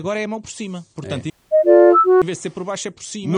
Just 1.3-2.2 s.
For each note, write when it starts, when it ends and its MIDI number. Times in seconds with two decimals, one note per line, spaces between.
1.51 1.61 75
1.66 1.91 65
1.66 1.91 69
1.66 1.91 74
1.93 2.02 88
2.04 2.20 66